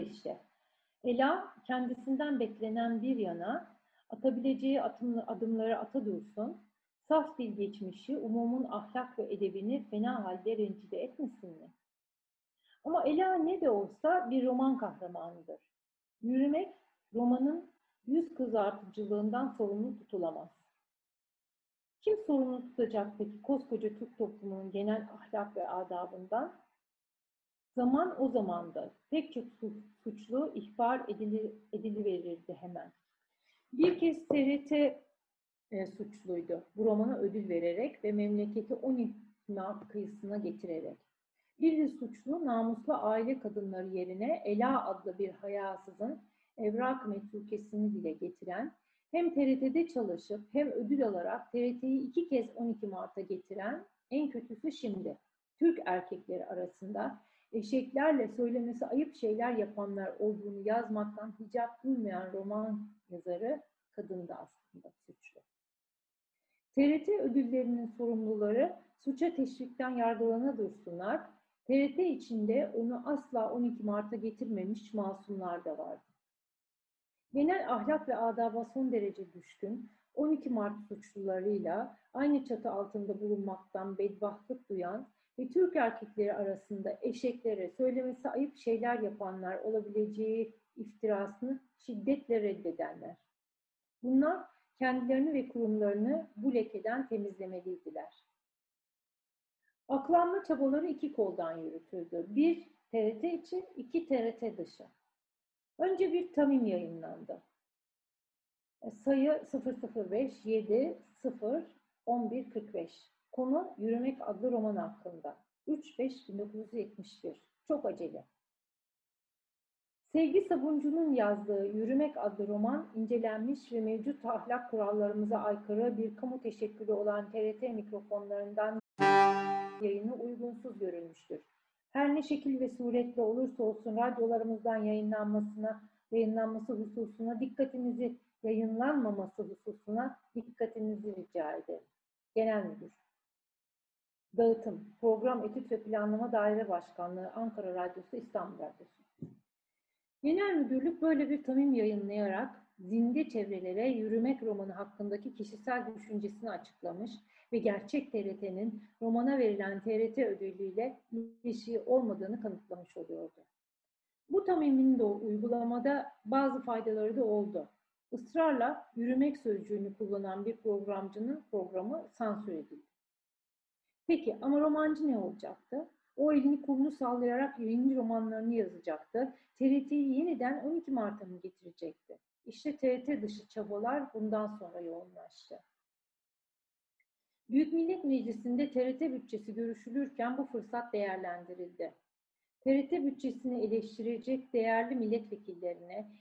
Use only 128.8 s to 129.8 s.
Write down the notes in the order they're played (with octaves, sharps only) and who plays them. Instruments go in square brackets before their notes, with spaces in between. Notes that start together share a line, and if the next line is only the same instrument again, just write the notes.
[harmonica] D3 G3 [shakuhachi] G5